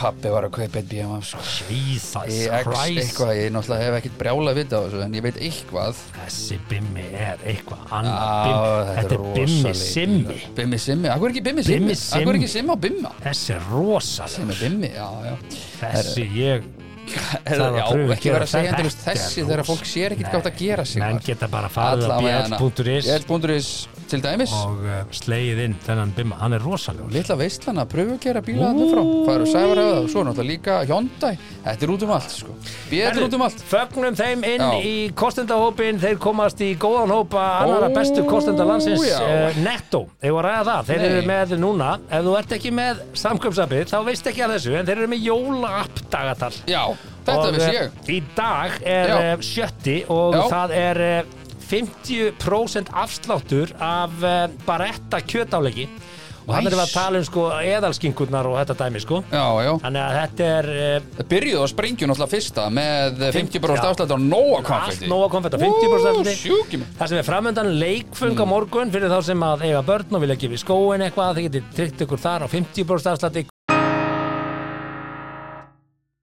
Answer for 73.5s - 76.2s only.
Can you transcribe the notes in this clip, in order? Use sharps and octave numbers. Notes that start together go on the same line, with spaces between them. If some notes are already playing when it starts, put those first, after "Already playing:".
A1 C#3 D#4 D#6 D#7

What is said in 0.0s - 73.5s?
pappi var að kaupa BMF sko. Jesus EX Christ. eitthvað, ég náttúrulega hef ekkert brjála vita á þessu en ég veit eitthvað. Þessi bimmi er eitthvað annað Þetta er bimmi simmi. Bimmi simmi, akkur ekki bimmi simmi. Akkur ekki simmi. Á bimma? Þessi er rosalega Simmi bimmi, já, já. Þessi ég Var Já, að ekki vera að segja endurist þessi þegar fólk sér ekkert gátt að gera sig Menn geta bara farið á Allavega bl.is bl.is til dæmis. Og uh, slegið inn þennan bimma, hann er rosalegur. Litla veistlana, pröfu að gera bíla þarna frá. Færu sæfarhæða og svo náttúrulega líka Hyundai. Þetta er út um allt, sko. Er út um allt. Fögnum þeim inn Já. í kostendahópin þeir komast í góðan hópa annara Ó, bestu kostenda landsins já. uh, netto, þeir voru að það? Þeir Nei. eru með núna, ef þú ert ekki með samköpsapið, þá veist ekki að þessu en þeir eru með jóla-app dagatal. Já, þetta og vissi eh, ég. í dag er Já. sjötti og Já. það er 50% afsláttur af uh, baretta kjötáleiki. Og hann er að tala um sko eðalskingurnar og þetta dæmi sko. Já, já. Þannig að þetta er uh, Það byrjuðu á sprengju náttúrulega fyrsta með 50% Já. afslætt á Nóa konfetti. Nóga konfetta 50% afslætti Sjúki mig Það sem er framöndan leikfung Mm. á morgun fyrir þá sem að eiga börn og vilja gefa í skóin eitthvað. Þið getið tryggt ykkur þar á 50% afslætti.